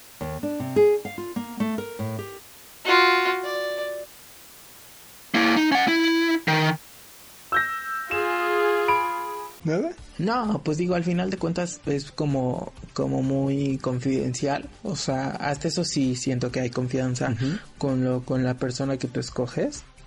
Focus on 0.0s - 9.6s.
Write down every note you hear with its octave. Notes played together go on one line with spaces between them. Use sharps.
D#2
D4
C3
G#4
F5
F4
A#3
A3
A#4
A2
G4
F4 F#4
D5
A#3 E4
D#4
C#4 F#5
E4
D#3
E6 G6 A#6
F4 G#4 E7
B5 D7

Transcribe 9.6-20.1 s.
¿Nada? No, pues digo, al final de cuentas es como, como muy confidencial. O sea, hasta eso sí siento que hay confianza con lo, con la persona que tú escoges.